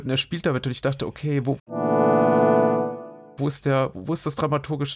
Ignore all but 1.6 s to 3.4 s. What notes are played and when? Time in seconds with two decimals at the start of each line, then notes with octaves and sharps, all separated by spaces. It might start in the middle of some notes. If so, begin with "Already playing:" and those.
1.70 A#2 D3 E3 A3 B3 D4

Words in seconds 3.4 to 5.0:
wo ist der, wo ist das Dramaturgische